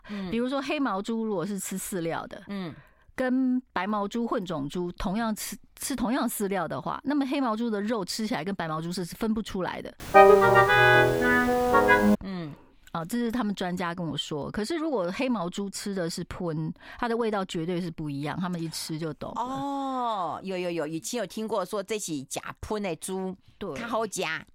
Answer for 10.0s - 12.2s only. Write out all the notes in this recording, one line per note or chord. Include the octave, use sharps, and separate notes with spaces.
G3 D#5 G5
G#4
B2 G4 A#4
G4 A#4
B2 G#4 B4
E2
B3
B3
G#2 A#4 C#5
G#4 B4
G#3